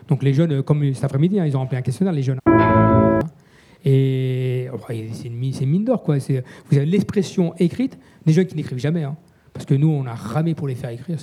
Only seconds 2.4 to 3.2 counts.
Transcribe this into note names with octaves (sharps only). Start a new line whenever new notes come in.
A1 E4
A2
A1